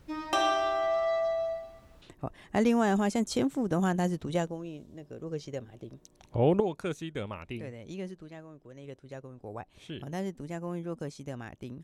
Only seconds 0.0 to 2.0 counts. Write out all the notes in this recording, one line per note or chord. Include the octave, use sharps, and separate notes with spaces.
D#4
G4 E5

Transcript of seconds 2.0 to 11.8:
好，那另外的话，像千富的话，它是独家供应那个洛克希德马丁。哦，洛克希德马丁。对对，一个是独家供应国内，一个独家供应国外。是，但是独家供应洛克希德马丁。